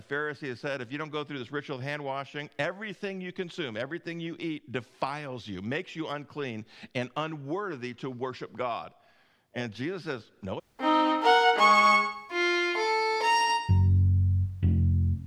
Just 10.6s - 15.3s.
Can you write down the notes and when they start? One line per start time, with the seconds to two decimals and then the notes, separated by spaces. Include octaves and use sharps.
10.80 C4 D#4
11.22 A#4 F#5
11.56 G#3 C#6
12.32 F4
12.77 A4
13.23 A#5
13.69 F#1
14.63 F1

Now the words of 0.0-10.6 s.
Pharisees said, If you don't go through this ritual of hand washing, everything you consume, everything you eat defiles you, makes you unclean and unworthy to worship God. And Jesus says, No,